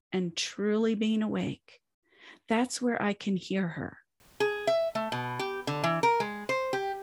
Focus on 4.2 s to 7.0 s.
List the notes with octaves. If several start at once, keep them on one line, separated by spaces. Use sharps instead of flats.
G#4
E5
A3
B2
G4
D3
E3
A#4
G#3
C5
G4